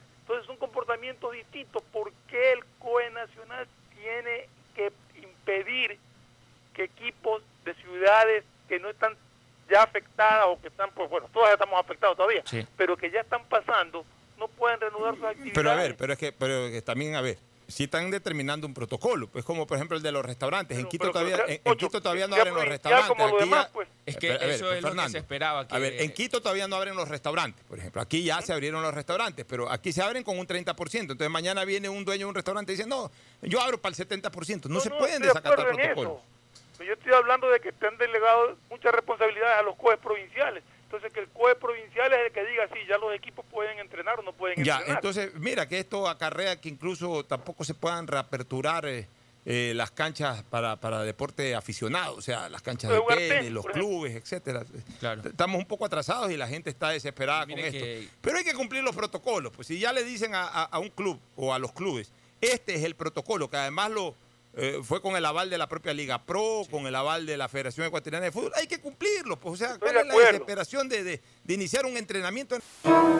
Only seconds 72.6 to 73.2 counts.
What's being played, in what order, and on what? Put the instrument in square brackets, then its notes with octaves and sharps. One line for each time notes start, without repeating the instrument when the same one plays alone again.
[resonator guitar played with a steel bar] E2 D#3 G3 B3 D#4 [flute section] E4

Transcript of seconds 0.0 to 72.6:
Entonces son comportamientos distintos. ¿Por qué el COE nacional tiene que impedir que equipos de ciudades que no están ya afectadas o que están, pues bueno, todas estamos afectados todavía, Sí. pero que ya están pasando, no pueden reanudar sus actividades? Pero a ver, pero es que, pero que también, a ver, si están determinando un protocolo, pues como por ejemplo el de los restaurantes. en Quito pero- todavía, pero, en, Quito todavía no abren los provincial restaurantes. como lo aquí demás, ya- pues. Es que a ver, eso es lo que Fernando, se esperaba. Que... A ver, en Quito todavía no abren los restaurantes, por ejemplo. Aquí ya se abrieron los restaurantes, pero aquí se abren con un 30%. Entonces mañana viene un dueño de un restaurante y dice, no, yo abro para el 70%. No, se pueden desacatar protocolos. yo estoy hablando de que te han delegado muchas responsabilidades a los COE provinciales. Entonces que el COE provincial es el que diga si ya los equipos pueden entrenar o no pueden Ya, entrenar. entonces, mira que esto acarrea que incluso tampoco se puedan reaperturar eh, eh, las canchas para, para deporte aficionado, o sea, las canchas de tenis, los clubes, etcétera. Estamos un poco atrasados y la gente está desesperada con esto. que- Pero hay que cumplir los protocolos. Pues si ya le dicen a, a- a un club o a los clubes, este es el protocolo, que además lo eh, fue con el aval de la propia Liga Pro, con el aval de la Federación Ecuatoriana de Fútbol, hay que cumplirlo. Pues, o sea, ¿cuál de es la desesperación de, de- de iniciar un entrenamiento en